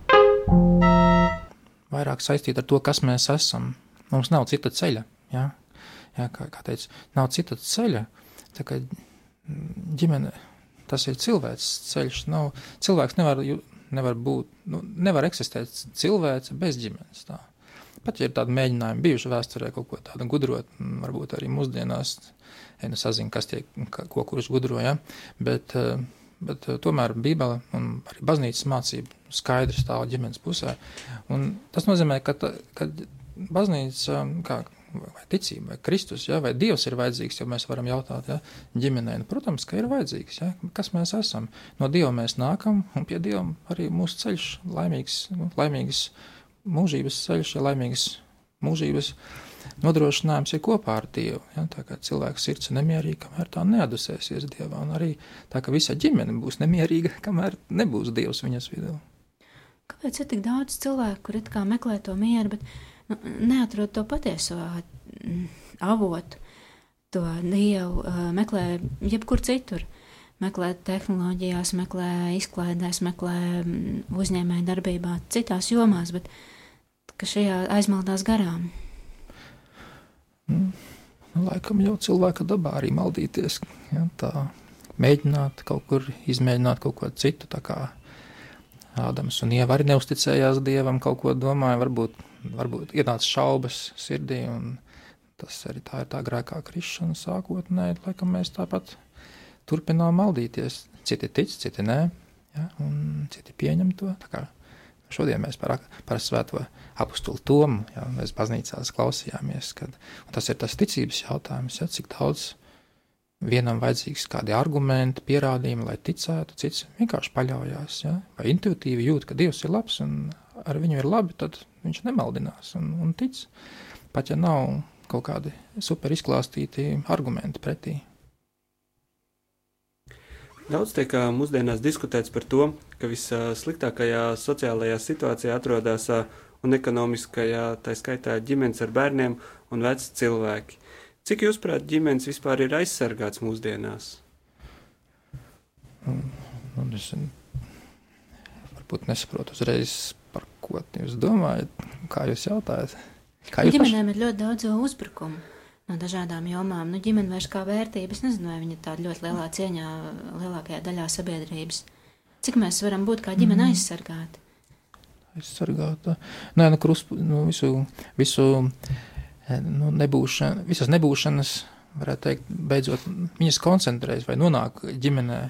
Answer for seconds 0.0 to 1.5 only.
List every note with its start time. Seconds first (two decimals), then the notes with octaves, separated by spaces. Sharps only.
0.09 G#4 C5
0.47 F1 F3
0.82 E5 A#5